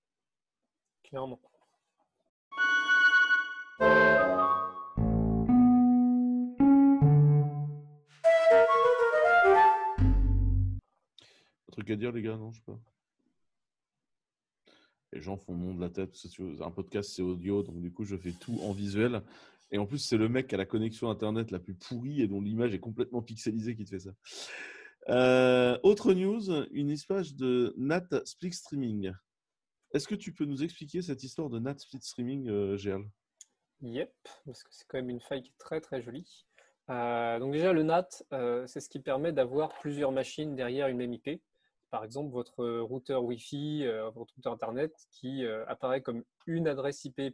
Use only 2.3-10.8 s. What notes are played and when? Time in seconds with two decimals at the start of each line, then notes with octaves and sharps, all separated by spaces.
2.54 C#6 F#6
3.80 D#2 A3 C5
3.99 C#5
4.18 F#2 D#6
4.41 C#6
4.97 A1
5.49 B3
6.60 C#4
7.01 D3
8.24 E5
8.50 A#4
8.68 C#6
8.82 B4
8.98 A#4
9.12 D#5
9.23 F5
9.43 G4
9.55 A5
9.98 F#1 C4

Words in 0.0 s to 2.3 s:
Clairement.